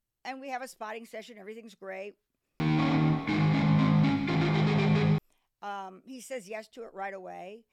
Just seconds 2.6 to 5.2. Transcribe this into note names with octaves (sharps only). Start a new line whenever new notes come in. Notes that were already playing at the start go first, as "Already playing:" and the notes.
Already playing: D#3 A#3
C#4
D#3 G#3 D#4
C#4
C4
C#4
D#3 G#3 F4
F4
G4
G#4
G4
G#4